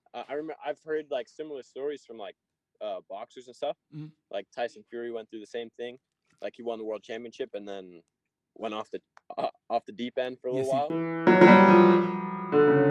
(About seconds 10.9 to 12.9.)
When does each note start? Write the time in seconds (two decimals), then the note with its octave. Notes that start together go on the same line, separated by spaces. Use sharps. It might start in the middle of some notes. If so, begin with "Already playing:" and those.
Already playing: E3
11.27 F#3
11.41 F#3
11.48 G3
11.68 F3
12.52 D3
12.67 C#3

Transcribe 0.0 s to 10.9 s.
I, I remember I've heard like similar stories from like uh, boxers and stuff. Mhm. Like Tyson Fury went through the same thing. Like he won the world championship and then went off the uh, off the deep end for a Yes little while.